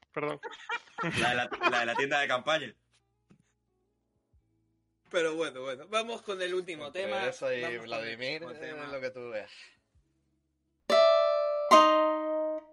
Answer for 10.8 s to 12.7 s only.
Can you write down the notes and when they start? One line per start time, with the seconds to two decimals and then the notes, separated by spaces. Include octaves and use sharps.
10.90 D5 E5
11.71 D#4 D#5 A#5 C6